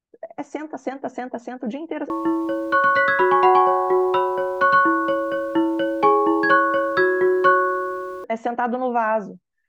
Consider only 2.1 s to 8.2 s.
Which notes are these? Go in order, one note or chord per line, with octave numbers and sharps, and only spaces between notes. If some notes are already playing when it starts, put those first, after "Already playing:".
Already playing: E4 C#5 C#6
E4
C#5
C#5 C#6 F#6
C#6 F#6
C#5 F#6 B6
E6 G#6
F#4 B5 E6
G#5 C#6
F#4 F#5 B5
G#5 C#6
C#5
F#4
C#5 B5 E6
C#5
C#5 C#6 F#6
C#6 F#6
E4
C#5
C#5
E4
C#5
G#4 G#5 C#6
E4
G#6
C#5 C#6 F#6
C#5
F#4 E6 G#6
F#4
C#5 C#6 F#6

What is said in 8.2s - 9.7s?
É sentado no vaso.